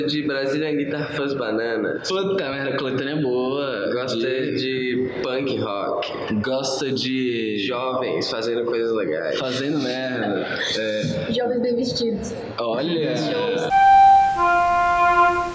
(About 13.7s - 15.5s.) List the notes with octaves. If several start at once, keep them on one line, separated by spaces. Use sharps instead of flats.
G5
F4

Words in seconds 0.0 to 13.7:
de Brazilian Guitar Fuzz Banana. Puta merda, a coletânea é boa. Gosta de, de punk rock. Gosta de. Jovens fazendo coisas legais. Fazendo merda. É, Jovens bem vestidos. olha.